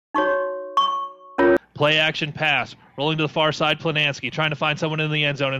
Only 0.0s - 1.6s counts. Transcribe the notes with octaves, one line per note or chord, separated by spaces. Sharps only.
D#4 F#4 C#5 C#6
C#6
C#4 F4 A#4 C#5